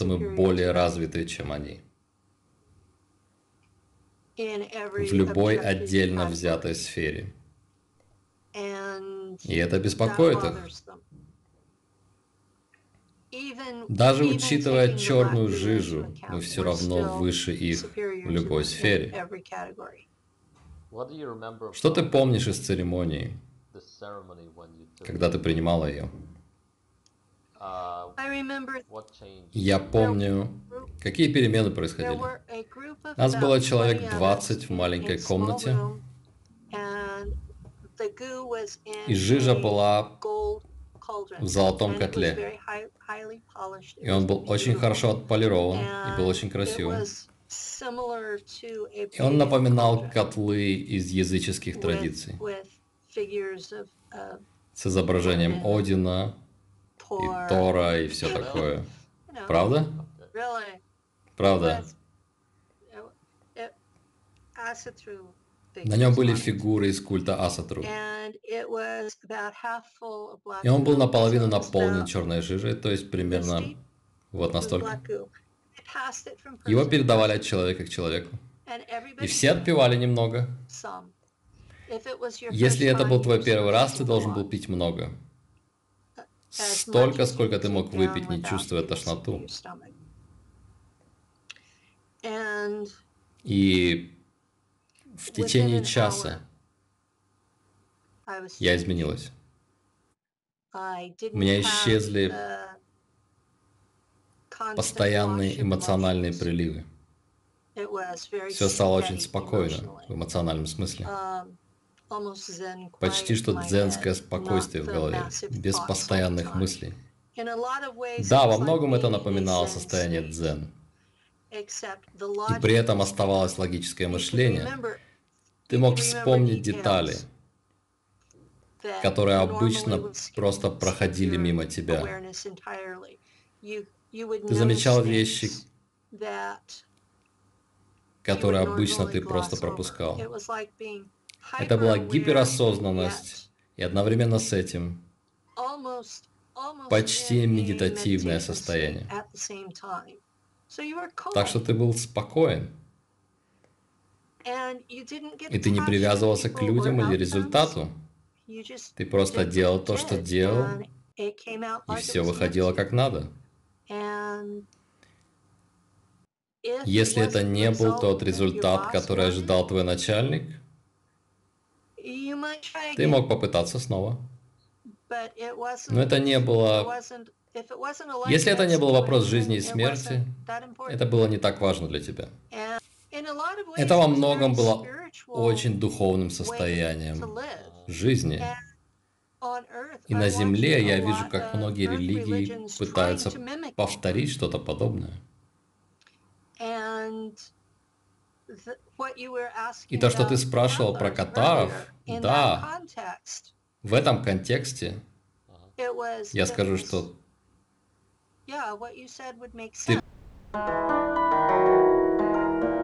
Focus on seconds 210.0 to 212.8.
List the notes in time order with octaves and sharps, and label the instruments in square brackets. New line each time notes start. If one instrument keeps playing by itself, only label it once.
[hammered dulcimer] G#3
E3
D4
B5
D#3
F#3
E3
G#3
A#4
A#2